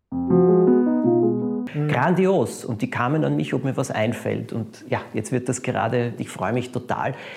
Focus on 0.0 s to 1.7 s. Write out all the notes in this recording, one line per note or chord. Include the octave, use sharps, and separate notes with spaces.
F2
F3 F#4
G#3
B3
D#4
B2 F4
G#3
B3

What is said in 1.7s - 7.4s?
Mhm. Grandios. Und die kamen an mich, ob mir was einfällt. Und ja, jetzt wird das gerade, ich freue mich total.